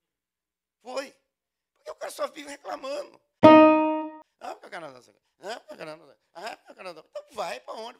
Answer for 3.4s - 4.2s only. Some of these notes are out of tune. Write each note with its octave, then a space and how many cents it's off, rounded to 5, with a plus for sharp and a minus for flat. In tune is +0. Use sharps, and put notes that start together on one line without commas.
D#4 +0 D#5 +0